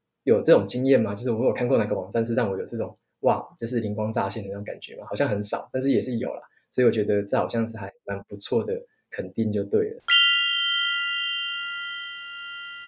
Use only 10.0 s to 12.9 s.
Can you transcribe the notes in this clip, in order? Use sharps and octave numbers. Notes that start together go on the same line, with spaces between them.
F6 B6 F7 G7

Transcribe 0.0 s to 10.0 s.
有这种经验吗？就是我有看过哪个网站是让我有这种哇，就是灵光乍现的那种感觉吗？好像很少，但是也是有啦。所以我觉得这好像是还蛮不错的肯定就对了。